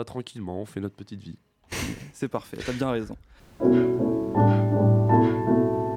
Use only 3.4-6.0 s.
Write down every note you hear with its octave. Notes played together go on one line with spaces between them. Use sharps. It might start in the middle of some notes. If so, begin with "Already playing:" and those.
B2 A3 C#4 E4
B2 A3 C#4 E4
A2 G3 D4 A5
A2 G3 D4
B2 A3 E4 A5
B2 A3 E4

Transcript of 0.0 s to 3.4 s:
va tranquillement, on fait notre petite vie. C'est parfait, t'as bien raison.